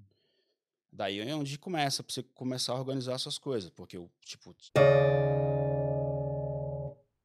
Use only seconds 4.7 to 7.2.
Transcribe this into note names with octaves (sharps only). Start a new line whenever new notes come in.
D#2 C#3 D5 D#5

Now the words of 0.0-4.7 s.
Daí é onde começa, pra você começar a organizar suas coisas, porque eu, tipo,